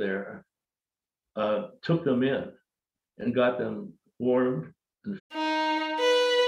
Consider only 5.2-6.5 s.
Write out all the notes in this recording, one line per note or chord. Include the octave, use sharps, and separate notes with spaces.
D#4
B4